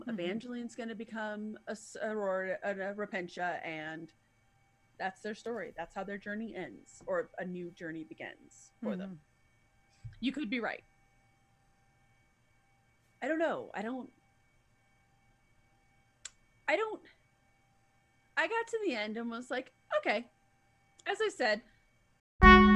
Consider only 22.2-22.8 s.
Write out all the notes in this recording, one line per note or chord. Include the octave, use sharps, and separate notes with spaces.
G#3 F#4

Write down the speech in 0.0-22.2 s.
Mm-hmm. Evangeline's going to become a soror, a, a Repentia, and that's their story. That's how their journey ends, or a new journey begins for mm-hmm. them. You could be right. I don't know. I don't. I don't. I got to the end and was like, okay. As I said,